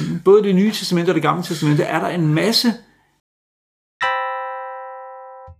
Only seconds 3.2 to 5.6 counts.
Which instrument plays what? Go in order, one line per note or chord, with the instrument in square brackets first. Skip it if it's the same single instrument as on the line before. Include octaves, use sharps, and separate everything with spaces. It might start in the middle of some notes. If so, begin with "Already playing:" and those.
[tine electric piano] C5 G5 B5 E6 A6 A#6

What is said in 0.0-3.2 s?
både det nye testamente og det gamle testamente, er der en masse